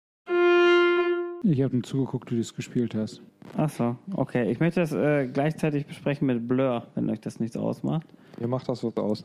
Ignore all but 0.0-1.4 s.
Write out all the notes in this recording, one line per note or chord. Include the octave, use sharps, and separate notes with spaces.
F4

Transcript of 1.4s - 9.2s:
Ich habe nur zugeguckt, wie du es gespielt hast. Achso, okay. Ich möchte das äh, gleichzeitig besprechen mit Blur, wenn euch das nichts ausmacht. Mir macht das was aus.